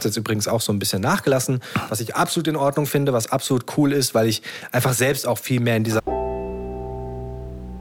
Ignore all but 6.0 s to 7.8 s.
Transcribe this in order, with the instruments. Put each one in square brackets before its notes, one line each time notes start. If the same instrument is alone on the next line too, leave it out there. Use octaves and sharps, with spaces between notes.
[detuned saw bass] B1 [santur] G4 E5 A5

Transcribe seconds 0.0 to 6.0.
jetzt übrigens auch so ein bisschen nachgelassen, was ich absolut in Ordnung finde, was absolut cool ist, weil ich einfach selbst auch viel mehr in dieser